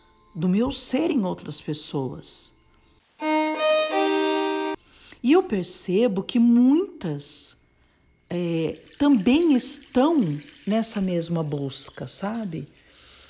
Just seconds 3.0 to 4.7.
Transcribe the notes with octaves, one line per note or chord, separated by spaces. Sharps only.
D#4
D#5
D#4 G4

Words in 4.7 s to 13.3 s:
E eu percebo que muitas é, também estão nessa mesma busca, sabe?